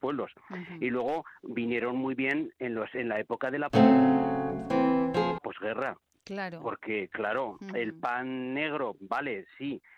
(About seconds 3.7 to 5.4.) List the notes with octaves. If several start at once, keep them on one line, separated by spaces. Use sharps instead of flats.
C#3 F#3 A3 C4
E3 C4
F3 G#4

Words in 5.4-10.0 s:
posguerra Claro. Porque, claro, el pan negro, vale, sí,